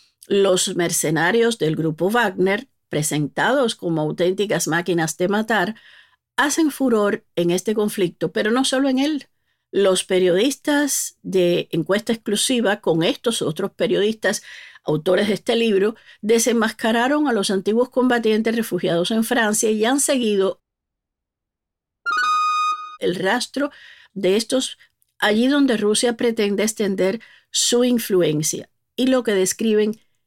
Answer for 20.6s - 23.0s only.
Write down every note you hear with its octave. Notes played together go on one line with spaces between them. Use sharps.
F6
D#6
F#6
D#6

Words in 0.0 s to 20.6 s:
Los mercenarios del grupo Wagner presentados como auténticas máquinas de matar, hacen furor en este conflicto, pero no solo en él. Los periodistas de encuesta exclusiva, con estos otros periodistas, autores de este libro, desenmascararon a los antiguos combatientes refugiados en Francia y han seguido